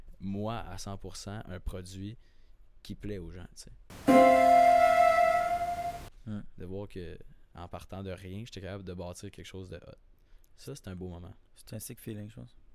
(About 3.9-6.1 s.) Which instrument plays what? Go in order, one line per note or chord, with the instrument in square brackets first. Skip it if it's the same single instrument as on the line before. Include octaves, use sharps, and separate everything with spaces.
[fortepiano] C4 [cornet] E5 [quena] F5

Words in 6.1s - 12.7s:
Mm. De voir que en partant de rien, j'étais capable de bâtir quelque chose de hot. Ça, c'est un beau moment. C'est un sick feeling, je pense.